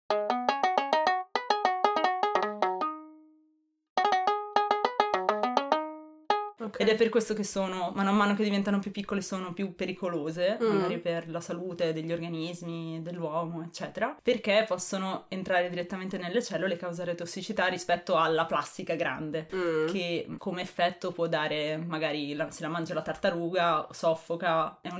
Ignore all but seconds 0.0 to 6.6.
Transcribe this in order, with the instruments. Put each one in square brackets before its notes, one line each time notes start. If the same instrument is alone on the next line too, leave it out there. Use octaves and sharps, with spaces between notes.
[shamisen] G#3
B3
C#4
F#4
C#4
D#4
F#4
B4
G#4
F#4
G#4
D#4
F#4
G#4
F#3
G#3
F#3
D#4
F#4
G#4
F#4
G#4
G#4
G#4
B4
G#4
F#3
G#3
B3
C#4
D#4
G#4